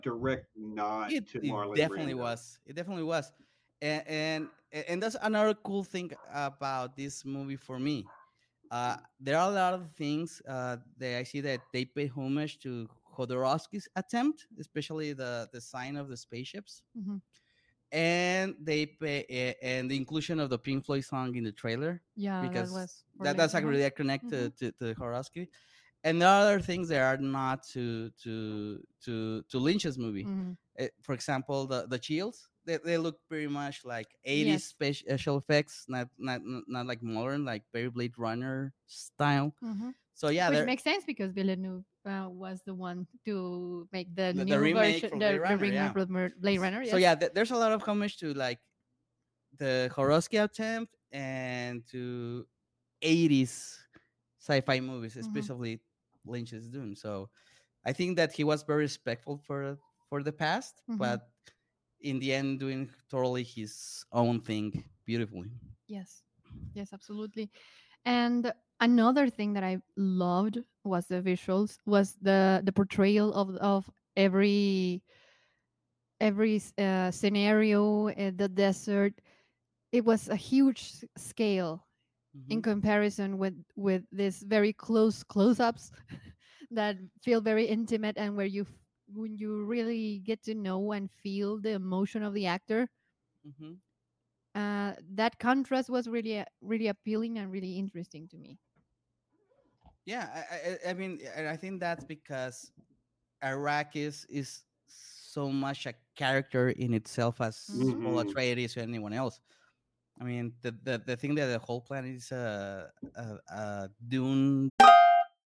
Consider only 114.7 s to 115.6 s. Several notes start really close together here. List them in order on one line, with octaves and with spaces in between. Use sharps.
G5 D#6 F5